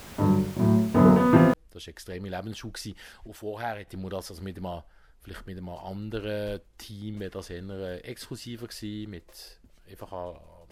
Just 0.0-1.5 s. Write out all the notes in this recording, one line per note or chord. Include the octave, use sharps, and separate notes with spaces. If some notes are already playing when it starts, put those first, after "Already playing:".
G2 D3 F#3
A2 F#3
F#2 D3 F#3 B3
A#3
B3
C3 F3